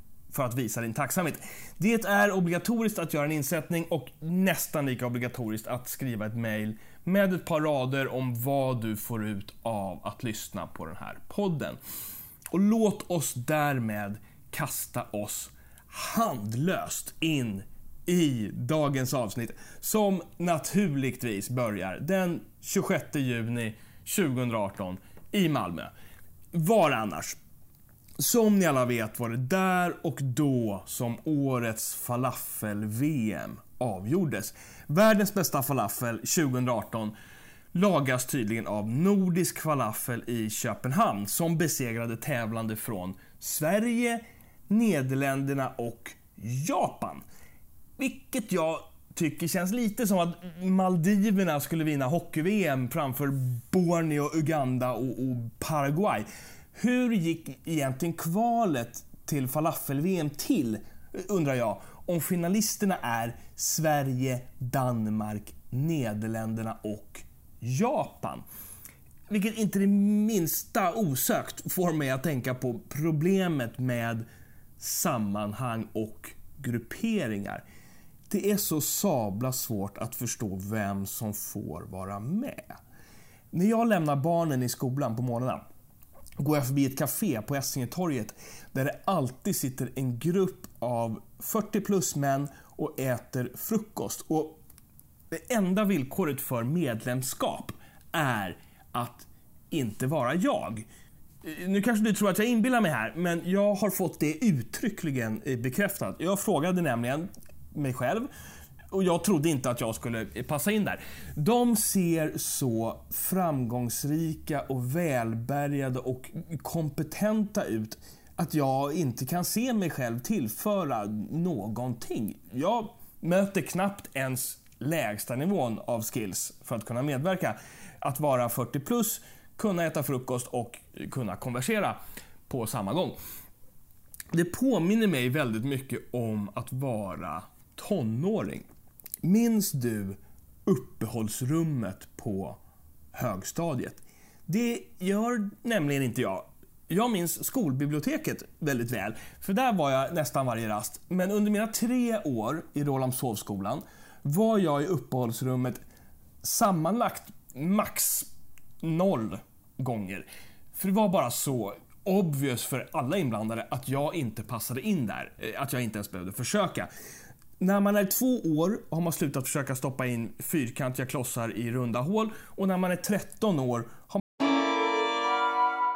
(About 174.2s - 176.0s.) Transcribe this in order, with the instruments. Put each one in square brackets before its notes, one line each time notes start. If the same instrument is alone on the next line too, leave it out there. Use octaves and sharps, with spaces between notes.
[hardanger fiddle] A#3 D5 [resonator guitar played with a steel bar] C#4 E4 [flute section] A4
[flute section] F#5 F6 [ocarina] B5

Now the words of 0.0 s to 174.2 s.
för att visa din tacksamhet. Det är obligatoriskt att göra en insättning och nästan lika obligatoriskt att skriva ett mail med ett par rader om vad du får ut av att lyssna på den här podden. Och låt oss därmed kasta oss handlöst in i dagens avsnitt som naturligtvis börjar den 26 juni 2018 i Malmö. Var annars? Som ni alla vet var det där och då som årets falafel-VM avgjordes. Världens bästa falafel 2018 lagas tydligen av Nordisk Falafel i Köpenhamn som besegrade tävlande från Sverige, Nederländerna och Japan. Vilket jag tycker känns lite som att Maldiverna skulle vinna hockey-VM framför Borneo, Uganda och, och Paraguay. Hur gick egentligen kvalet till falafel-VM till, undrar jag, om finalisterna är Sverige, Danmark, Nederländerna och Japan? Vilket inte det minsta osökt får mig att tänka på problemet med sammanhang och grupperingar. Det är så sabla svårt att förstå vem som får vara med. När jag lämnar barnen i skolan på morgnarna går jag förbi ett café på Essingetorget där det alltid sitter en grupp av 40 plus män och äter frukost. Och det enda villkoret för medlemskap är att inte vara jag. Nu kanske du tror att jag inbillar mig här, men jag har fått det uttryckligen eh, bekräftat. Jag frågade nämligen mig själv och jag trodde inte att jag skulle passa in där. De ser så framgångsrika och välbärgade och kompetenta ut att jag inte kan se mig själv tillföra någonting. Jag möter knappt ens lägsta nivån av skills för att kunna medverka. Att vara 40 plus, kunna äta frukost och kunna konversera på samma gång. Det påminner mig väldigt mycket om att vara tonåring. Minns du uppehållsrummet på högstadiet? Det gör nämligen inte jag. Jag minns skolbiblioteket väldigt väl, för där var jag nästan varje rast. Men under mina tre år i Rålambshovsskolan var jag i uppehållsrummet sammanlagt max noll gånger. För det var bara så obvious för alla inblandade att jag inte passade in där. Eh, att jag inte ens behövde försöka. När man är två år har man slutat försöka stoppa in fyrkantiga klossar i runda hål och när man är 13 år har